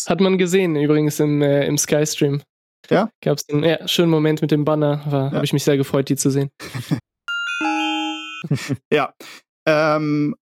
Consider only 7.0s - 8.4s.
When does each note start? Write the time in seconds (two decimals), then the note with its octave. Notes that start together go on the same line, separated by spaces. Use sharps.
7.28 F6 F7
7.47 F#6 D#7
7.61 D#4 G#5 E6 E7
7.76 D#7 F7 G7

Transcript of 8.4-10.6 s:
ja. Ähm,